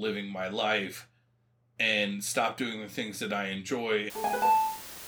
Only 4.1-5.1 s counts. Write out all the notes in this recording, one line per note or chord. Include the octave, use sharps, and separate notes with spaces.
A4
G#5
B4
A5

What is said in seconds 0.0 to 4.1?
living my life and stop doing the things that I enjoy